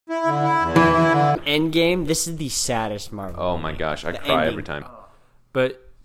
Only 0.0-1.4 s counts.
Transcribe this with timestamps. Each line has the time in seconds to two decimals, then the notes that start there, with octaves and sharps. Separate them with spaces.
0.09 E4
0.26 D3
0.43 E4
0.60 E2
0.76 E3 E4
0.93 E4
1.11 D3